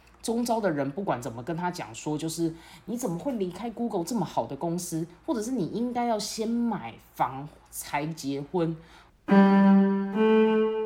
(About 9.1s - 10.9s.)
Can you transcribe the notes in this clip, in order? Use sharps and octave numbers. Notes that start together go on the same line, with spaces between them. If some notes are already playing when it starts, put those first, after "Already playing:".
G3
A3